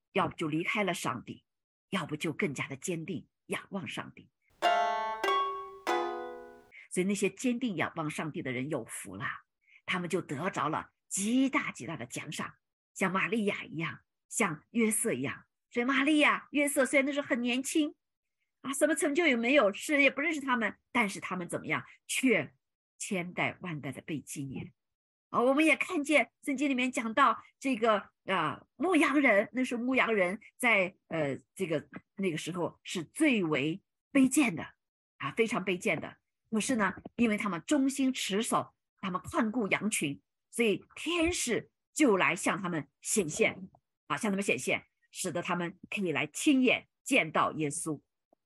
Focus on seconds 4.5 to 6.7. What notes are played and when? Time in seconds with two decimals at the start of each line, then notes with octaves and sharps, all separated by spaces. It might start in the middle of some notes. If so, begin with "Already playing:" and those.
4.62 G#3 A3 F5
5.24 G4 C#6
5.87 B3 F4 G#4 B4